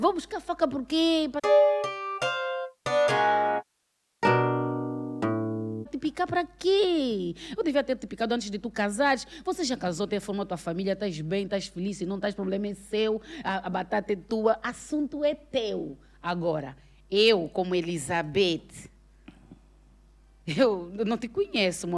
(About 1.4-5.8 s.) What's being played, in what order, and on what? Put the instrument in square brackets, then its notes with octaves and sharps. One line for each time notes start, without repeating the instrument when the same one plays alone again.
[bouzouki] G#4 D5
G4
C5 F5
B3 D4
A#2 G#3 C#4 F#4
[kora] B2 D4 A#4
A2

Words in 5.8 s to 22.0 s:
te picar para quê? Eu devia ter te picado antes de tu casares. Você já casou, tem formado tua família, estás bem, estás feliz, se não estás, problema é seu, a, a batata é tua, assunto é teu. Agora, eu, como Elizabeth, eu não te conheço, meu